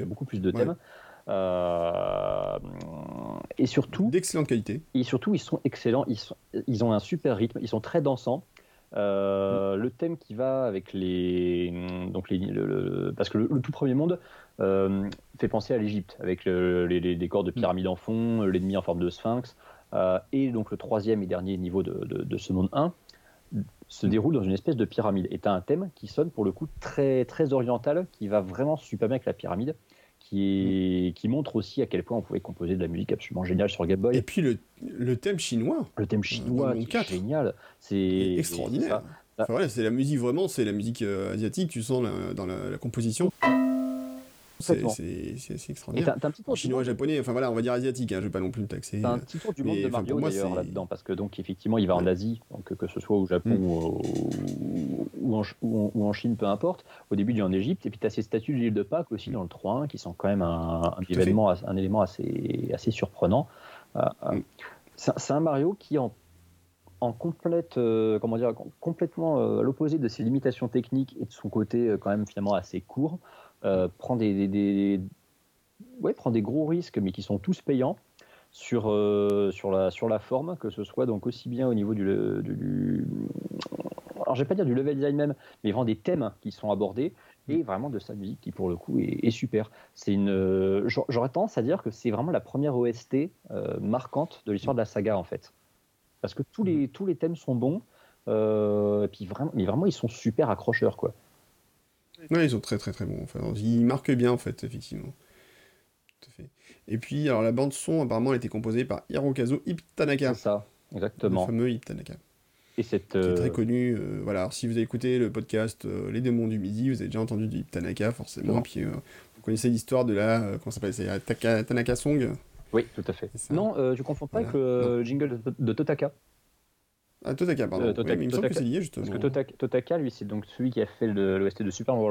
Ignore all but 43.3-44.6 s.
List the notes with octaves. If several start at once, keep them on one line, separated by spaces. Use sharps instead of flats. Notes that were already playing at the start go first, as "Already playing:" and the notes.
C4 D#5 E5 B5